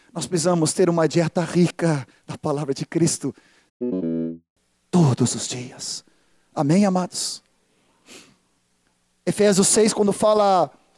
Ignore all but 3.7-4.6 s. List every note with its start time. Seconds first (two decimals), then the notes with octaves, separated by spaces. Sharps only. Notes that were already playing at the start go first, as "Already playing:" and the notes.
3.81 B2
3.91 F#2
4.02 E2